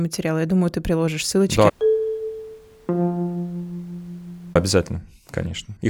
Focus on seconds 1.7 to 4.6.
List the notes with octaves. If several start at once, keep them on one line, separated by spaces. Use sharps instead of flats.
A4
F3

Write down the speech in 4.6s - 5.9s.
обязательно, конечно. И